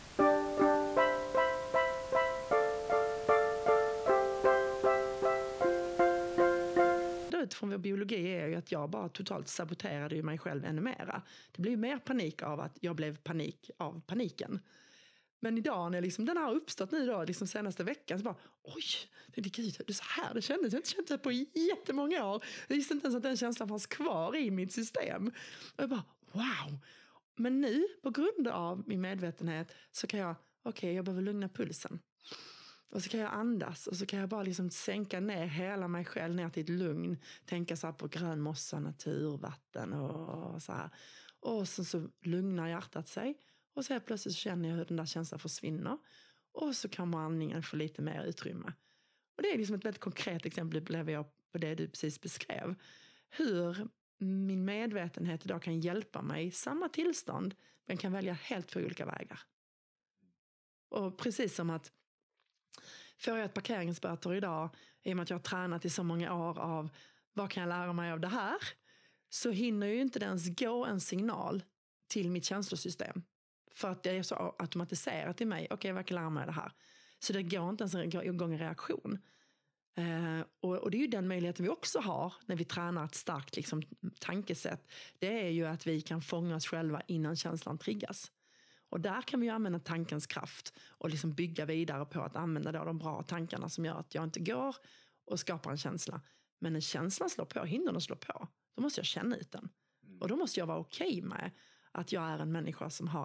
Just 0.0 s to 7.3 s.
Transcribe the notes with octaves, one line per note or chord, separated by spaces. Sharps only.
D4 G4 D5
D4 G4 D5
C5 E5 B5
C5 E5 B5
C5 E5 B5
C5 E5 B5
A4 D5 F5
A4 D5 F5
A4 D5 F5
A4 D5 F5
G4 C5 E5
G4 C5 E5
G4 C5 E5
G4 C5 E5
F4 C5 F5
F4 C5 F5
F4 C5 F5
F4 C5 F5